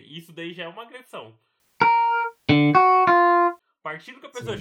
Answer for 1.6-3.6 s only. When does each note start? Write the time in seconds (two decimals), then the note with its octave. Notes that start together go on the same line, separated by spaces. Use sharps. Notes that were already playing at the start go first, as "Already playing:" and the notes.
1.82 A#4
2.49 D3
2.75 F#4
3.07 F4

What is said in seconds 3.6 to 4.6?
Partindo que a pessoa Sim.